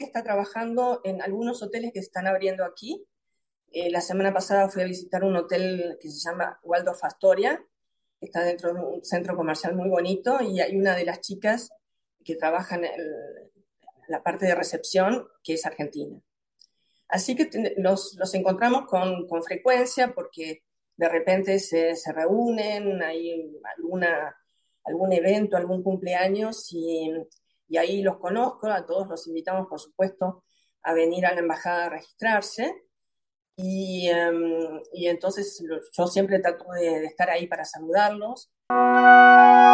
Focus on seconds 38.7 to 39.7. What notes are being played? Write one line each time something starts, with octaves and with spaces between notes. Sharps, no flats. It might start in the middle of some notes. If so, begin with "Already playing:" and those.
Already playing: B3 F#4
F#5
G#5